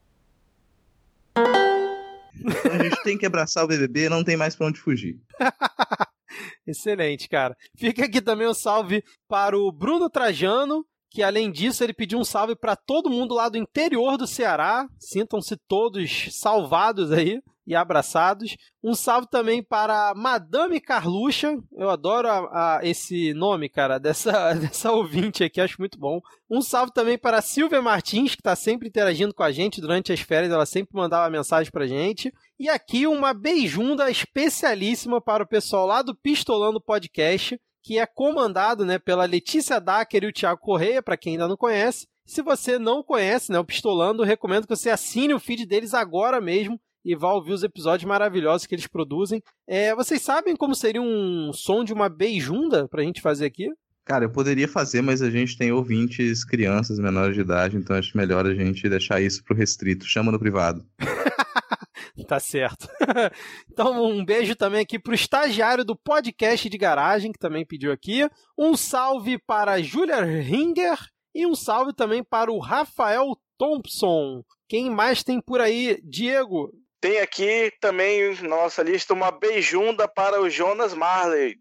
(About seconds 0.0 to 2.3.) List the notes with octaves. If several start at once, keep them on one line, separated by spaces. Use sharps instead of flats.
A#3
B4
G4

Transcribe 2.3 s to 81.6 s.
Então a gente tem que abraçar o BBB, não tem mais pra onde fugir. Excelente, cara. Fica aqui também o um salve para o Bruno Trajano, que além disso ele pediu um salve para todo mundo lá do interior do Ceará. Sintam-se todos salvados aí e abraçados. Um salve também para Madame Carluxa. Eu adoro a, a, esse nome, cara, dessa, dessa ouvinte aqui, acho muito bom. Um salve também para Silvia Martins, que está sempre interagindo com a gente durante as férias, ela sempre mandava mensagem pra gente. E aqui uma beijunda especialíssima para o pessoal lá do Pistolando Podcast, que é comandado né, pela Letícia Dacker e o Thiago Correia, para quem ainda não conhece. Se você não conhece né, o Pistolando, recomendo que você assine o feed deles agora mesmo e vá ouvir os episódios maravilhosos que eles produzem. É, vocês sabem como seria um som de uma beijunda pra gente fazer aqui? Cara, eu poderia fazer, mas a gente tem ouvintes, crianças menores de idade, então acho melhor a gente deixar isso pro restrito. Chama no privado. tá certo. então, um beijo também aqui pro estagiário do podcast de garagem, que também pediu aqui. Um salve para a Julia Ringer e um salve também para o Rafael Thompson. Quem mais tem por aí? Diego, tem aqui também na nossa lista uma beijunda para o Jonas Marley.